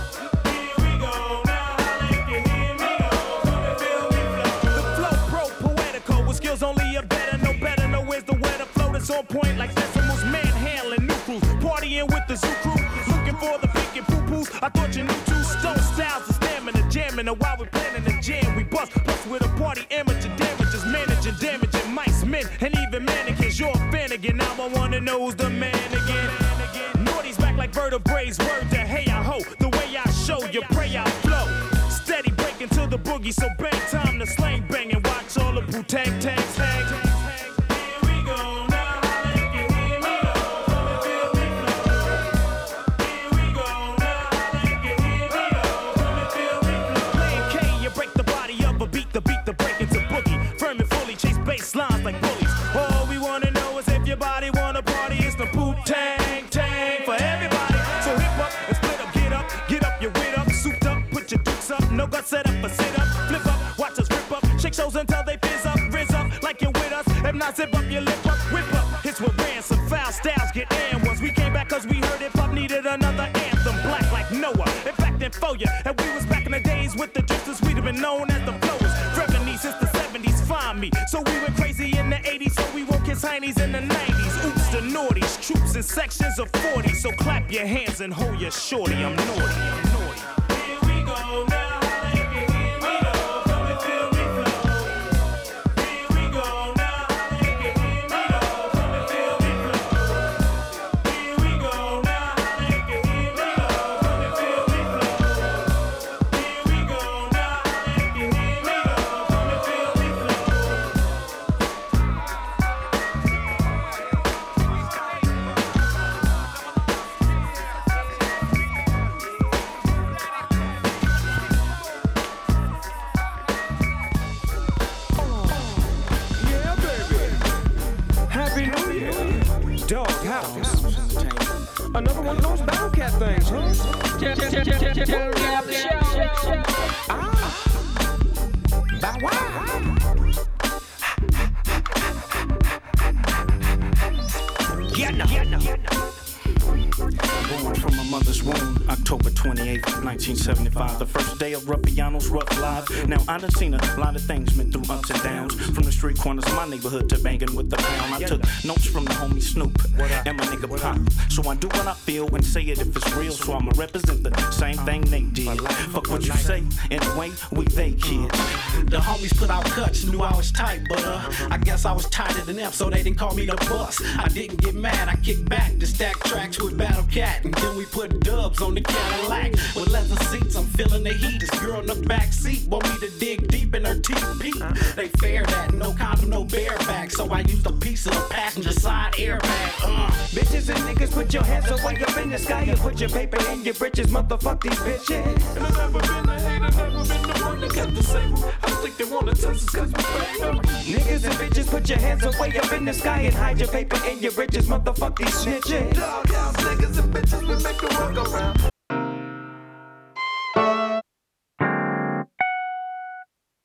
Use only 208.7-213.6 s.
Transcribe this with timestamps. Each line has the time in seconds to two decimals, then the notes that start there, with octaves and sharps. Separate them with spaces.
208.90 C3 D#3 A#3
210.17 C6
210.56 A3 G#4 D5 E5 F#5
211.61 D3 F#3 G#3 A#3 C4
212.41 F#5